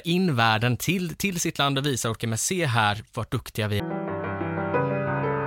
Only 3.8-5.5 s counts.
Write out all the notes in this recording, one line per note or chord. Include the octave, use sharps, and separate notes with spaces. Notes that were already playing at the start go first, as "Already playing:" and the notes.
Already playing: E3 F#3
G3
G2
G2
E3
G3
C#3 B4
G3
C#2
A4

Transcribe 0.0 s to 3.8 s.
in världen till, till sitt land och visa, okej men se här vad duktiga vi